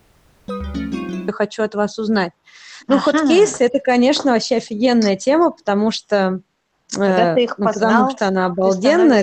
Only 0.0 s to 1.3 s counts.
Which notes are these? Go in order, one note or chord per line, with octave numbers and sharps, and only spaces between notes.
G3 B4 D#6
D2 F#3
F3 A3 C#4
G3 C4 D#4 F4 C#6 D#7
F#3 G#3 E4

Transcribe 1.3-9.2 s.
я хочу от вас узнать. Ну, Ага. ход-кейс это, конечно, вообще офигенная тема, потому что, Когда э, ты их ну, потому познал, что она обалденная,